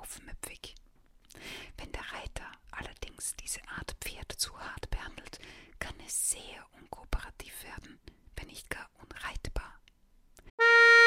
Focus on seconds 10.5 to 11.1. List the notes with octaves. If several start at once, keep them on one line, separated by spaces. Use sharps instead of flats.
A#4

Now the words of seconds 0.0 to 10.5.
aufmüpfig. Wenn der Reiter allerdings diese Art Pferd zu hart behandelt, kann es sehr unkooperativ werden, wenn nicht gar unreitbar.